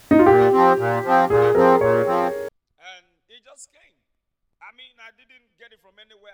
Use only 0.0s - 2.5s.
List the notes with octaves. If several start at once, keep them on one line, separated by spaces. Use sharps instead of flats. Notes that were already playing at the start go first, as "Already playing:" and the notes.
D#4
F4
A#2 G4
F3 C4
A#2
F3 C4
A#2 G#4
F3 C4 A#4
A#2 C#5
F3 C4